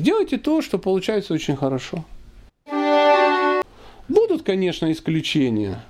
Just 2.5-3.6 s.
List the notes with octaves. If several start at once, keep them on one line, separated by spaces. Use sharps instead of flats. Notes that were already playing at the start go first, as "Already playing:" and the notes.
D4 G4
F#5
F#4
F#4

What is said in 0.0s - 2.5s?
Делайте то, что получается очень хорошо.